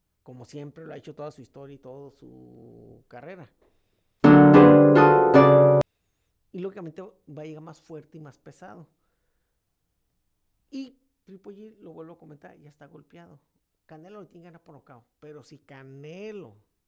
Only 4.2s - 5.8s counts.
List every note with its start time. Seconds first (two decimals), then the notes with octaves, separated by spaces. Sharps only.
4.24 D3 F#3 A#3 D4 A4
4.53 G3 D4 G#4 B4 C5
4.95 F4 F#4 A4 A5 D#6
5.34 C#3 F#4 D5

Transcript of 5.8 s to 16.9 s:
Y lógicamente va a llegar más fuerte y más pesado. Y Triple G, lo vuelvo a comentar, ya está golpeado. Canelo lo tiene ganas por nocaut. Pero si Canelo